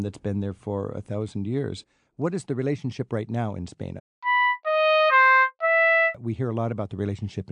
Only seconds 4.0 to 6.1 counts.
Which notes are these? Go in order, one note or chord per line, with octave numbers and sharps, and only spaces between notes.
B5
D#5
C5
E5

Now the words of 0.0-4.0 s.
that's been there for a thousand years. What is the relationship right now in Spain?